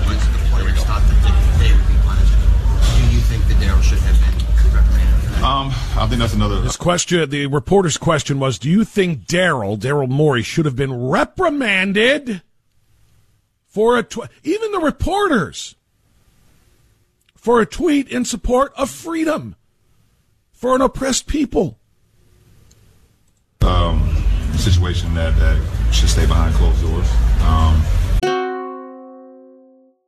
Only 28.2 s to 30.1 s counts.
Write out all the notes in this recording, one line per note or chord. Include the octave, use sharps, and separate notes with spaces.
C4 F#4